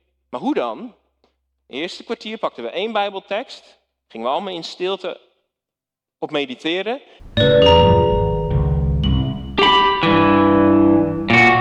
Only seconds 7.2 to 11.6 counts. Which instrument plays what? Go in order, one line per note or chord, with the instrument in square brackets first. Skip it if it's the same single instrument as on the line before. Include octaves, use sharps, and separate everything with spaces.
[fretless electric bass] A2 C#3 [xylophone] B4 D5
[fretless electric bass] E2 [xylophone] G#4 A#5
[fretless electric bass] E1 G2 F3
G#1
G#1 C#2
[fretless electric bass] C2 [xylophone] F#7
[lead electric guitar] G4 B5
G2 E3
A#2 F#4